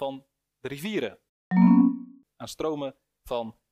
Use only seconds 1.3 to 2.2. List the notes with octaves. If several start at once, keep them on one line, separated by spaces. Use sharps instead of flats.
F#3
A#3
B3
C#4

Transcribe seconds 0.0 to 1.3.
van rivieren.